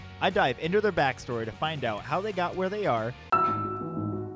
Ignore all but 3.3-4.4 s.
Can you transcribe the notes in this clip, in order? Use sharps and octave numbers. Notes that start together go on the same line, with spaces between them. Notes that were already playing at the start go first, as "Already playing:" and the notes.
F#4 E6
G#2
F#4
E3
G#2
F#4